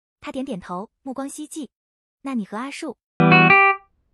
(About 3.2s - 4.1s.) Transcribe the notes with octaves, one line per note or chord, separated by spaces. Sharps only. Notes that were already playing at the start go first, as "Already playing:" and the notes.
Already playing: E3 G3 B3
F#4
G4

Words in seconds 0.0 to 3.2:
他点点头，目光希冀。那你和阿树